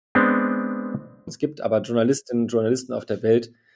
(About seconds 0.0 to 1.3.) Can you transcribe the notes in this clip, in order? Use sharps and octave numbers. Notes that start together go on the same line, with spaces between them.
G#3 B3 C4 D4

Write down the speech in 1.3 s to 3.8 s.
Es gibt aber Journalistinnen und Journalisten auf der Welt,